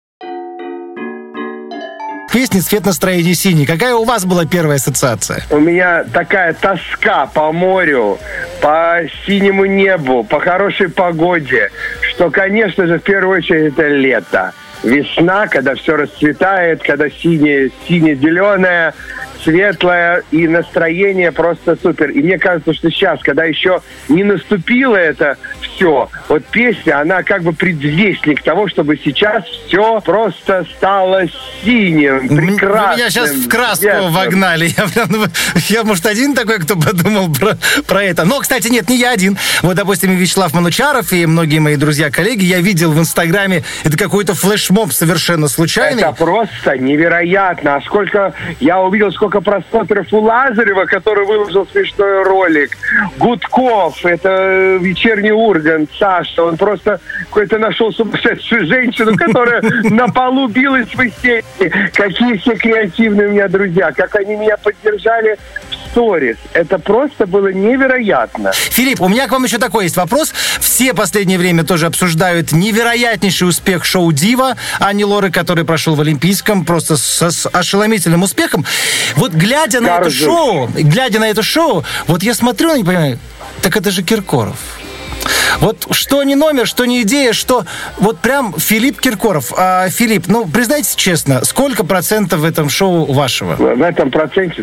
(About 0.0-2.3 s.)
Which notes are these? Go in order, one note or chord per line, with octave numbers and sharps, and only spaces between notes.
C#4 F4 A4 F#5
C#4 F4 A4
A#3 D4 F#4 A4
A#3 D4 F#4 A4
D4 G4 F5
E5
A5
D4 G4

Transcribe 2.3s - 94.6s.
песни «Цвет настроения синий»? Какая у вас была первая ассоциация? У меня такая тоска по морю, по синему небу, по хорошей погоде, что, конечно же, в первую очередь это лето. Весна, когда все расцветает, когда синее, сине-зеленое, светлое, и настроение просто супер. И мне кажется, что сейчас, когда еще не наступило это все, вот песня, она как бы предвестник того, чтобы сейчас все просто стало синим, Вы прекрасным. меня сейчас в краску светлым. вогнали. Я, прям, ну, я, может, один такой, кто подумал про, про это. Но, кстати, нет, не я один. Вот, допустим, и Вячеслав Манучаров и многие мои друзья-коллеги, я видел в Инстаграме, это какой-то флешмоб совершенно случайный. Это просто невероятно. А сколько я увидел, сколько просмотров у Лазарева, который выложил смешной ролик. Гудков, это вечерний Ургант, Саша. Он просто какой-то нашел сумасшедшую женщину, которая на полу билась в истерике. Какие все креативные у меня друзья. Как они меня поддержали в сторис. Это просто было невероятно. Филипп, у меня к вам еще такой есть вопрос. Все последнее время тоже обсуждают невероятнейший успех шоу «Дива» Ани Лоры, который прошел в Олимпийском, просто со- с ошеломительным успехом. Вот глядя на это шоу, глядя на это шоу, вот я смотрю них, понимаю, так это же Киркоров. Вот что не номер, что не идея, что вот прям Филипп Киркоров. А, Филипп, ну признайтесь честно, сколько процентов в этом шоу вашего? В этом проценте